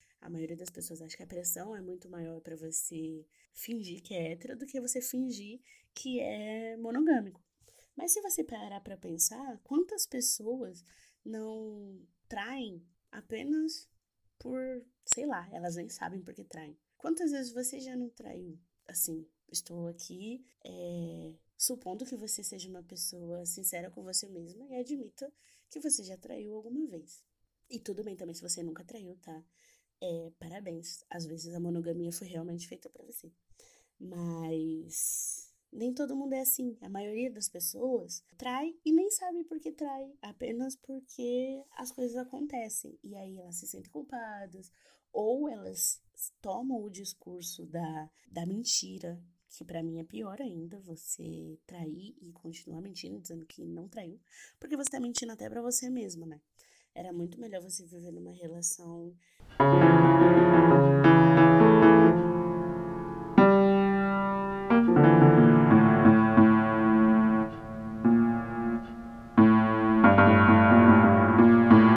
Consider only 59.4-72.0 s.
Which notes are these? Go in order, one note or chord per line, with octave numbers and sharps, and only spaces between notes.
C#3
F3
E3
E3
F3
F3
E3
C#3
E3
E3
A3
E3
F3
G3
A#3
F3
D3
E3
D3
A#2
A2
A2
A2
A#2
A2
G2
G2
A2
A2
A#2
A2
G2
A#2
A2